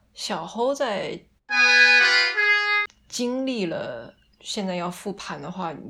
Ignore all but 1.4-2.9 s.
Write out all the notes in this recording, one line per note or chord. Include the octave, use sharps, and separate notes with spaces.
B3 G#5
F4 G4 B4 F#5
G#4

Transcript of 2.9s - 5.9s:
经历了现在要复盘的话，